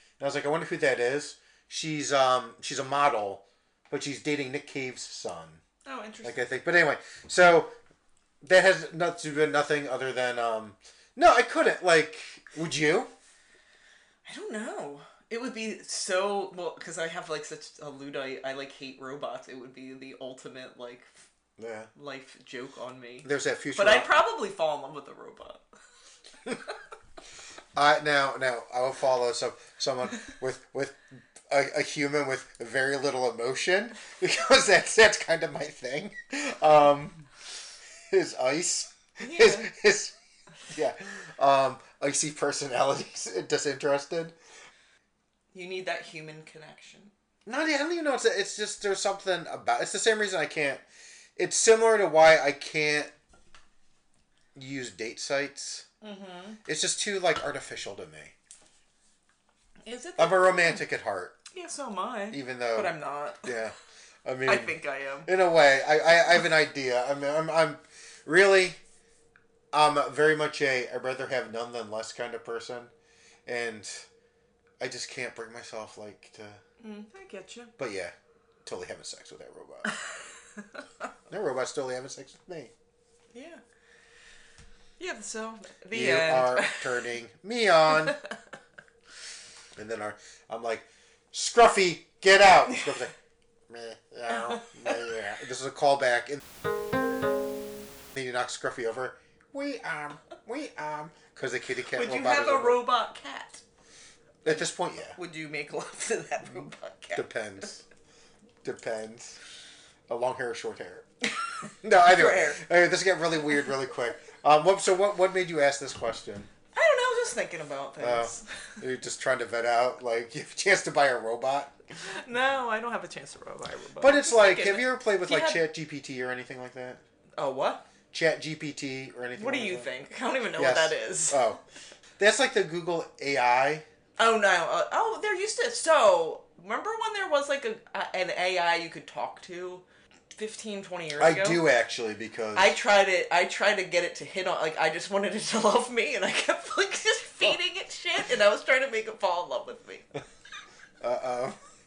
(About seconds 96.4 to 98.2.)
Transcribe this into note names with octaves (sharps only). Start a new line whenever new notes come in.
G#3 A#4
C4 C5
A#4
C5
G#3 C#5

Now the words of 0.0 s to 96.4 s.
And I was like, I wonder who that is. She's um she's a model, but she's dating Nick Cave's son. Oh, interesting. Like I think, but anyway, so that has not to do nothing other than um. No, I couldn't. Like, would you? I don't know. It would be so well because I have like such a luddite. I like hate robots. It would be the ultimate like Yeah. life joke on me. There's that future. But I'd probably fall in love with a robot. I now now I will follow some someone with with a, a human with very little emotion because that's that's kind of my thing. Um, his ice, his Yeah. his yeah, um, icy personalities disinterested. You need that human connection. Not I don't even know. It's it's just there's something about. It's the same reason I can't. It's similar to why I can't use date sites. Mm-hmm. It's just too like artificial to me. Is it? I'm a romantic at heart, yeah, so am I. even though. but I'm not. Yeah, I mean, I think I am. in a way, I, I, I have an idea. I'm, I'm, I'm really, I'm very much a I'd rather have none than less kind of person, and I just can't bring myself like to. Mm, I get you. But yeah, totally having sex with that robot. that robot's totally having sex with me. Yeah. Yeah. So the you end. are turning me on. and then our, I'm like, Scruffy, get out. Scruffy's like, meh, meow, meh. This is a callback, and